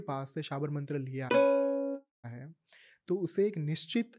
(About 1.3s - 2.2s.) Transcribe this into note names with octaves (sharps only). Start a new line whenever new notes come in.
C#4 B4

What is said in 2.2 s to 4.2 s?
है तो उसे एक निश्चित